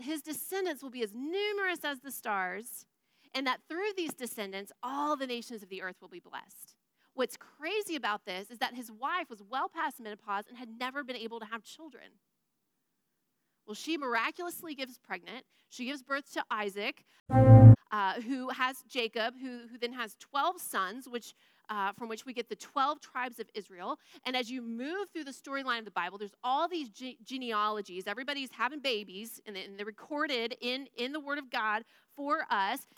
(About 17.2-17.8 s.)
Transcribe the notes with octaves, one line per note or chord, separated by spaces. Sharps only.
A#1 A2 C4